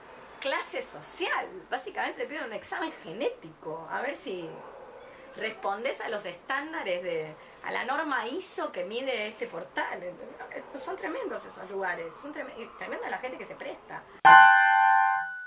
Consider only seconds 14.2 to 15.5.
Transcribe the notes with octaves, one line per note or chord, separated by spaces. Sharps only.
G5 A5 C6 F#6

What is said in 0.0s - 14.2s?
clase social. Básicamente te piden un examen genético. A ver si respondes a los estándares de a la norma ISO que mide este portal. Estos son tremendos esos lugares, son trem- tremenda la gente que se presta.